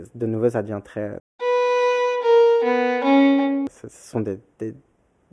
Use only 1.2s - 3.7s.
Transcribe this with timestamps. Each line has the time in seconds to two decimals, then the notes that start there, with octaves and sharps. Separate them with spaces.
1.41 B4
2.22 A#4
2.64 B3
3.04 C#4